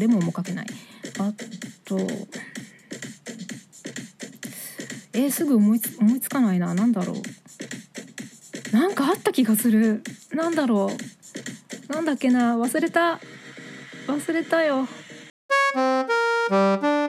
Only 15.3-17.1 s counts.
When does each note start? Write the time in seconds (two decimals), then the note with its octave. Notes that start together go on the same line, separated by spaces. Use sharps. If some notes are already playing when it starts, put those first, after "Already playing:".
15.51 C#5
15.75 C4
16.09 A#4
16.51 G3
16.82 D4